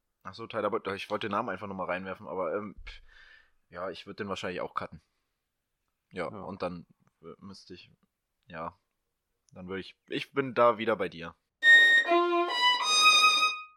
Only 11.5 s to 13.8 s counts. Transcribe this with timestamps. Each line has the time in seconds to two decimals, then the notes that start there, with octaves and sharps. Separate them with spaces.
11.65 A#6
12.08 F4
12.51 B5
12.83 D#6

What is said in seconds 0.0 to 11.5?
Ach so, Tyler Boyd. Ich wollte den Namen einfach nochmal reinwerfen, aber ähm, pff, ja, ich würde den wahrscheinlich auch cutten. Ja, Ja. und dann äh, müsste ich, ja, dann würde ich, ich bin da wieder bei dir.